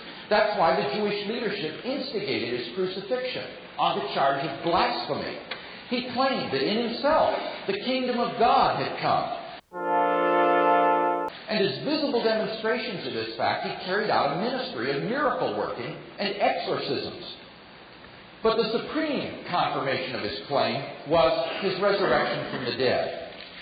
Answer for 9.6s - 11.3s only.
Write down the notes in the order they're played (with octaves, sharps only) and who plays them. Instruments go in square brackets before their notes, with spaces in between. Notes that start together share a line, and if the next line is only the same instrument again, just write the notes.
[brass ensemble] F3 A#3 D4 F4 A4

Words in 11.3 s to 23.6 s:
And as visible demonstrations of this fact, he carried out a ministry of miracle working and exorcisms. But the supreme confirmation of his claim was his resurrection from the dead.